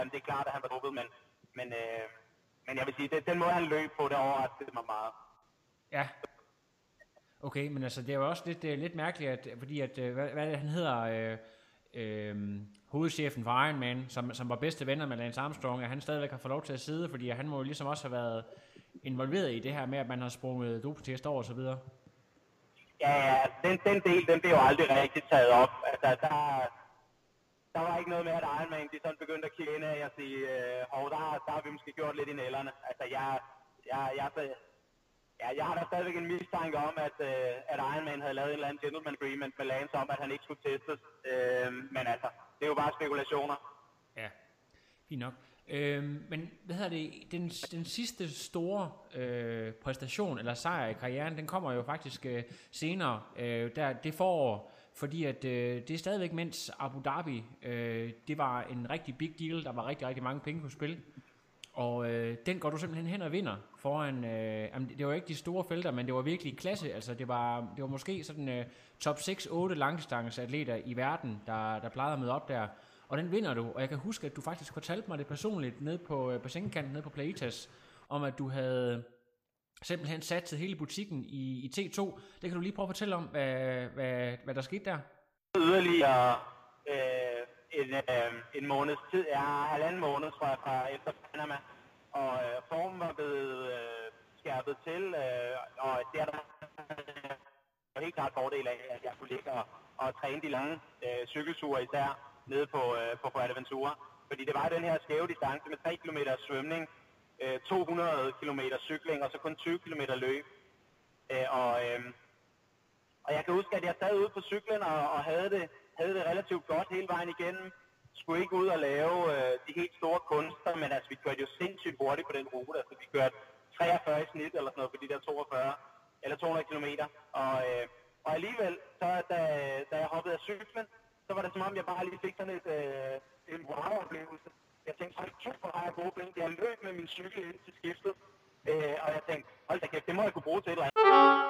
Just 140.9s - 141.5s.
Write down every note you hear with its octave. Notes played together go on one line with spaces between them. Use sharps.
A4
G4
C#4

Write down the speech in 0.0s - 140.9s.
det er klart, at han var dopet, men, men øh, men jeg vil sige, det, den måde han løb på, det overraskede mig meget. Ja. Okay, men altså det er jo også lidt, uh, lidt mærkeligt, at, fordi at, uh, hvad, hvad det, han hedder, uh, uh, hovedchefen for Ironman, som, som var bedste venner med Lance Armstrong, at han stadigvæk har fået lov til at sidde, fordi han må jo ligesom også have været involveret i det her med, at man har sprunget dopetest over og så videre. Ja, den, den del, den blev jo aldrig rigtig taget op. Altså, der, der var ikke noget med, at Ironman de sådan begyndte at kende af og sige, øh, hov, der, der har vi måske gjort lidt i nælderne. Altså, jeg, jeg, jeg, ja, jeg har da stadigvæk en mistanke om, at, øh, at Ironman havde lavet en eller anden gentleman agreement med Lance om, at han ikke skulle testes. Øh, men altså, det er jo bare spekulationer. Ja. Fint nok. Øh, men hvad hedder det, den, den sidste store øh, præstation eller sejr i karrieren, den kommer jo faktisk øh, senere, øh, der, det forår, fordi at øh, det er stadigvæk mens Abu Dhabi, øh, det var en rigtig big deal, der var rigtig, rigtig mange penge på spil. Og øh, den går du simpelthen hen og vinder foran, øh, jamen, det var ikke de store felter, men det var virkelig klasse, altså det var, det var måske sådan øh, top 6-8 langdistanceatleter i verden, der, der plejede at møde op der. Og den vinder du, og jeg kan huske, at du faktisk fortalte mig det personligt ned på øh, bassinkanten, ned på Playitas, om at du havde simpelthen sat til hele butikken i, i T2. Det kan du lige prøve at fortælle om, hvad, hvad, hvad der skete der? Yderligere øh, en, øh, en måneds tid, ja, halvanden måned, tror jeg, fra efter Panama, og øh, formen var blevet øh, skærpet til, øh, og det er der øh, helt klart fordel af, at jeg kunne ligge og, og træne de lange øh, cykelture især nede på, øh, på Fuerteventura. Fordi det var den her skæve distance med 3 km svømning, øh, 200 km cykling og så kun 20 km løb. Øh, og, øh, og jeg kan huske, at jeg sad ude på cyklen og, og havde, det, havde det relativt godt hele vejen igennem. Skulle ikke ud og lave øh, de helt store kunster, men altså vi kørte jo sindssygt hurtigt på den rute. Altså vi kørte 43 i snit eller sådan noget på de der 42 eller 200 km. Og, øh, og alligevel, så da, da jeg hoppede af cyklen, så var det som om, jeg bare lige fik sådan et, øh, en wow-oplevelse. Jeg tænkte, hold kæft, hvor har jeg gode ben. Jeg løb med min cykel ind til skiftet, øh, og jeg tænkte, hold da kæft, det må jeg kunne bruge til et eller